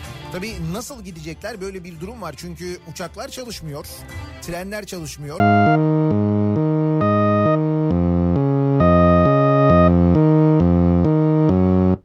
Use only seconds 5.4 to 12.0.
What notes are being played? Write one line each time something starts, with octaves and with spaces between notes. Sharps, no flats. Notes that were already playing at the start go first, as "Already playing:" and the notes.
Already playing: G#2 F5
D#3
G#2
D#3
G#2 D#5
D#3
F2
C#3
F2 D#5
C#3
F2
D#3
F2
D#3
F#2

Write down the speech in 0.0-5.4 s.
Tabii nasıl gidecekler böyle bir durum var. Çünkü uçaklar çalışmıyor, trenler çalışmıyor.